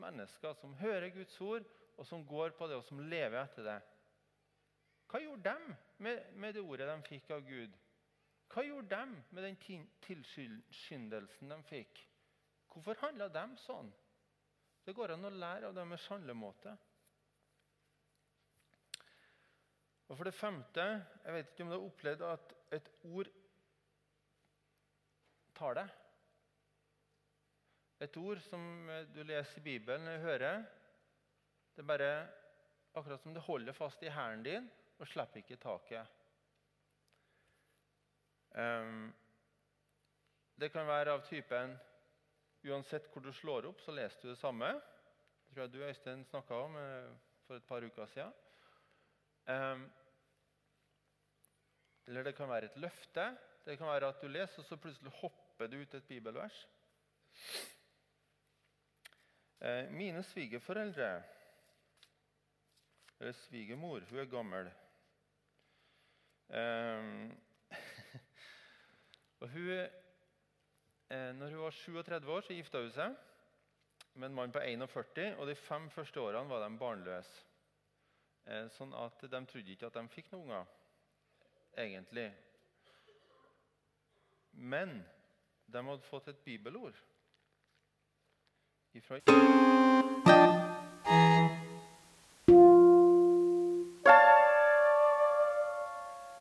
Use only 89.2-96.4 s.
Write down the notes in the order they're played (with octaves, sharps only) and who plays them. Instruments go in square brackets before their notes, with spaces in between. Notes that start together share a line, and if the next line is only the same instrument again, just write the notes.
[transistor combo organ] C4 [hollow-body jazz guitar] C#4 G#4 A4
[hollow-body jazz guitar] F3 D#5 G5 [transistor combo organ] D4 A5
[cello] E3 [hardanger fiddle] G#4 A#5
[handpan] F4
[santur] C#5 F5 A5 [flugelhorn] D5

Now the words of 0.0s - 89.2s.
mennesker som hører Guds ord, og som går på det, og som lever etter det. Hva gjorde de med, med det ordet de fikk av Gud? Hva gjorde de med den tilskyndelsen de fikk? Hvorfor handla de sånn? Det går an å lære av deres handlemåte. Og for det femte Jeg vet ikke om du har opplevd at et ord tar deg. Et ord som du leser i Bibelen og hører. Det er bare akkurat som det holder fast i hælen din og slipper ikke taket. Um, det kan være av typen Uansett hvor du slår opp, så leser du det samme. Det tror jeg du Øystein, snakka om eh, for et par uker siden. Um, eller det kan være et løfte. Det kan være at du leser, og så plutselig hopper du ut et bibelvers. Eh, mine svigerforeldre Eller svigermor, hun er gammel. Og hun, eh, når hun var 37 år, så gifta hun seg med en mann på 41, og de fem første årene var de barnløse. Eh, sånn at de trodde ikke at de fikk noen unger, egentlig. Men de hadde fått et bibelord fra